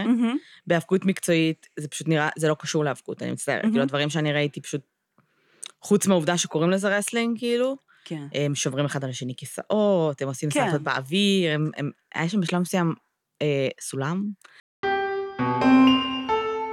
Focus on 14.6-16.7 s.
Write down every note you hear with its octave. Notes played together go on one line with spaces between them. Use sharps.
G4
B2
C4
F7
A4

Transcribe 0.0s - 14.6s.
מהמם. בהיאבקות מקצועית זה פשוט נראה, זה לא קשור להיאבקות, אני מצטערת. מהמם. כאילו, הדברים שאני ראיתי פשוט, חוץ מהעובדה שקוראים לזה wrestling, כאילו, כן. הם שוברים אחד על השני כיסאות, הם עושים כן. סלטות באוויר, הם, הם, היה שם בשלב מסוים אה, סולם.